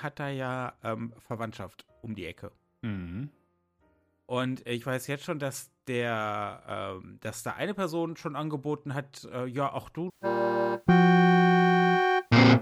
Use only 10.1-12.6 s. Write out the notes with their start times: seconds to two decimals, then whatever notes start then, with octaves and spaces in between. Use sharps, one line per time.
10.23 A#2 G3
10.88 F3 F#4 G5
12.32 A#2 C4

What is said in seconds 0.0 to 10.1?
hat da ja ähm, Verwandtschaft um die Ecke. Mhm. Und ich weiß jetzt schon, dass der, ähm, dass da eine Person schon angeboten hat, äh, ja, ach du,